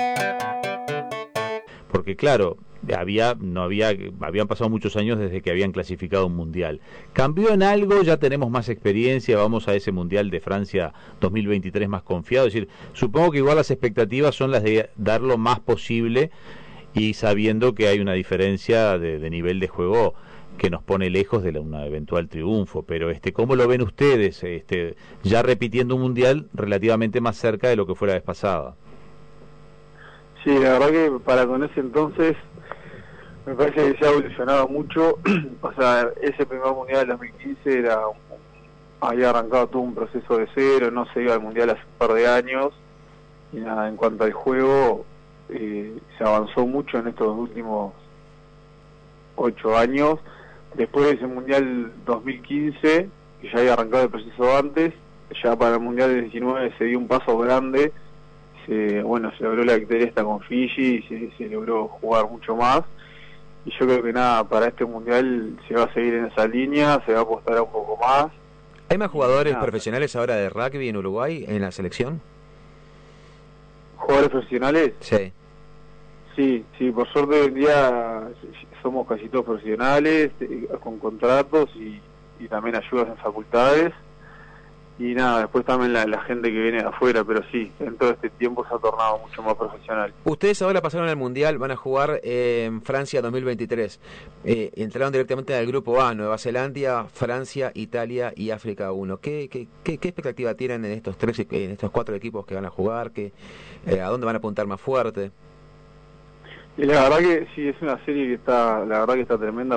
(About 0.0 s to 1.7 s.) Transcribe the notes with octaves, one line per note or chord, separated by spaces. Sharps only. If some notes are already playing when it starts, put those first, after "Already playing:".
Already playing: B3
E3
G3
A2
G3
D3
A3
A2 A3